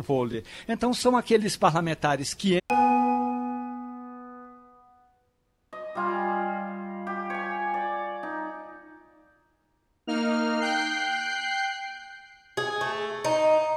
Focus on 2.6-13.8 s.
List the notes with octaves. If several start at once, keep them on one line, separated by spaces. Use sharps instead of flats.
B3 G#5
D#5
G3 F4 G#5
G4
C#5 G#5
D5
D#4
A#3 D#4 F6
G5 F#6 G6 C7
G#4
A3
D#4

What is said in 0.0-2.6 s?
Vôlei. Então são aqueles parlamentares que